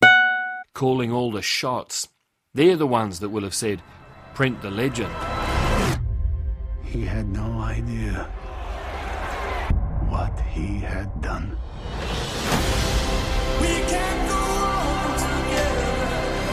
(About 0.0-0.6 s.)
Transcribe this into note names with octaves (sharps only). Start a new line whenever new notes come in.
F#5